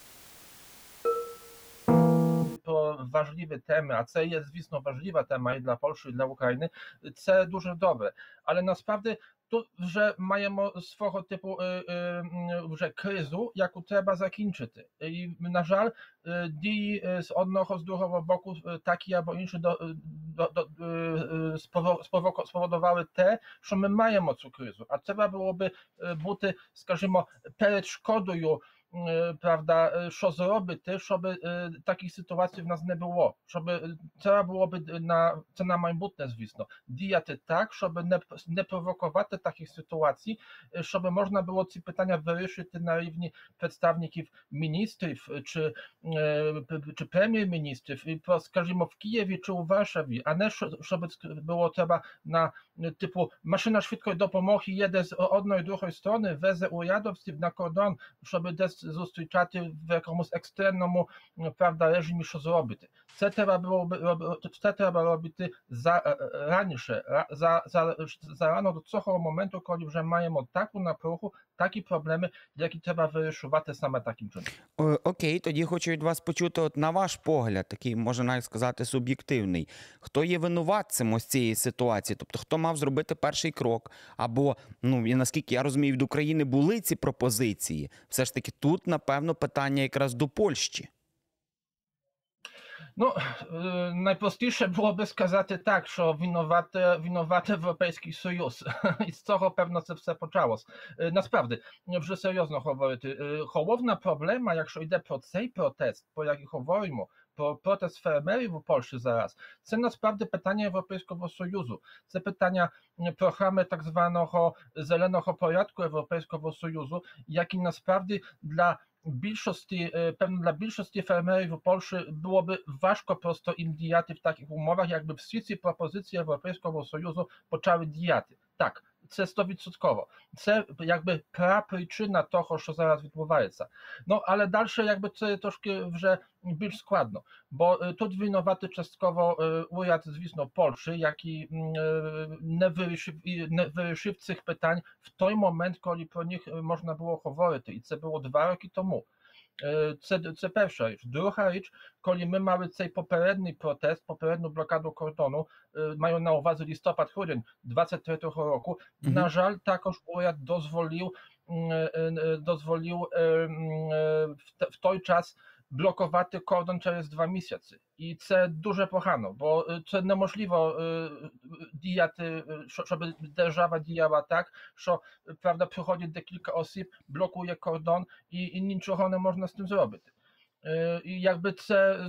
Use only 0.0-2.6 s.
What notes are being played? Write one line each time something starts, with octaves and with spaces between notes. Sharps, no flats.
A#4
E3 A#3